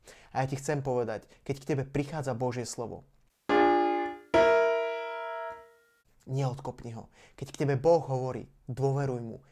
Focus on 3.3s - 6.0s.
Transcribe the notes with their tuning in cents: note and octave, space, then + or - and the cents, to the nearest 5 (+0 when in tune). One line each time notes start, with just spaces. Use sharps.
D4 +0 F4 +0 G#4 -30
E4 +0 A#4 +0